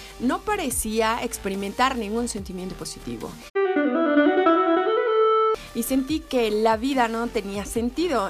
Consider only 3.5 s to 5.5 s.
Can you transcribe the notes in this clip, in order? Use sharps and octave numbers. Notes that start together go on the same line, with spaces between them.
G4
F#4
D4
B3
E4
D4
D4
F#4
F#4
E4
F#4
E4
F#4
A4
B4
A4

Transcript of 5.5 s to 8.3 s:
y sentí que la vida no tenía sentido.